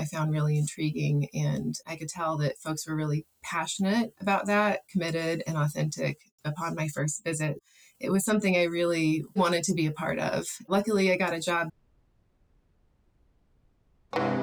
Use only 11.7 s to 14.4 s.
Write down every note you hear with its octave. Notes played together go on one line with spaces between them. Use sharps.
G2 C3 E3 G#3 C#4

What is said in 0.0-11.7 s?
found really intriguing and i could tell that folks were really passionate about that committed and authentic upon my first visit it was something I really wanted to be a part of. Luckily, I got a job